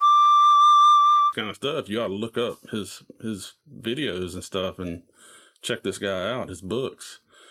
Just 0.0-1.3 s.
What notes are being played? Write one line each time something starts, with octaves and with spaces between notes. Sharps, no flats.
D6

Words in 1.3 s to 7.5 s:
kind of stuff you ought to look up his his videos and stuff and check this guy out his books